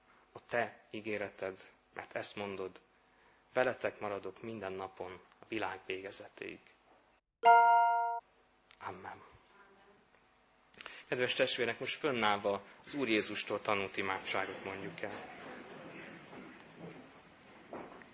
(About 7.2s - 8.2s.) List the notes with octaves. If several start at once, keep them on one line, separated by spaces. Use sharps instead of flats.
A#4 F5 A#5 F6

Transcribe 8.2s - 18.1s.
Amen. Kedves testvérek, most fönnállva az Úr Jézustól tanult imádságot mondjuk el.